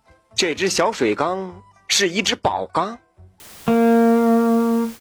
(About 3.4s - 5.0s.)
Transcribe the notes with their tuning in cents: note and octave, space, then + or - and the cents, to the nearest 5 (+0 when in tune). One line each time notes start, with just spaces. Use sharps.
A#3 -15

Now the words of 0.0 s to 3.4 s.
这只小水缸是一只宝缸，